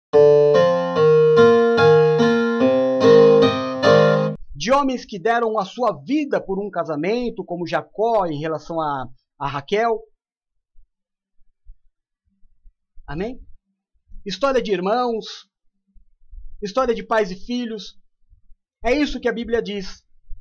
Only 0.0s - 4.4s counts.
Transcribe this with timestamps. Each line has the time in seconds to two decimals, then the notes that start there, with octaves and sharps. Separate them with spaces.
0.14 D3
0.54 F3 C4
0.96 D#3
1.37 A#3 F4
1.78 D#3 F5 G#5
2.19 A#3 F4
2.60 C3
3.01 D#3 G#3 C4 D#4
3.42 C3 D#5 G5
3.83 D#3 G#3 C4 D#4 D5 F5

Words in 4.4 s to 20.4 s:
de homens que deram a sua vida por um casamento, como Jacó em relação a, a Raquel. Amém? História de irmãos, história de pais e filhos. É isso que a Bíblia diz.